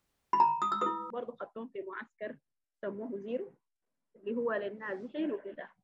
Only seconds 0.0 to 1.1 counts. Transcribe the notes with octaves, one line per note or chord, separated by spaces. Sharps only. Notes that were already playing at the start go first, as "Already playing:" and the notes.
B5
A#5
D#6
E6
E4 B4 D#6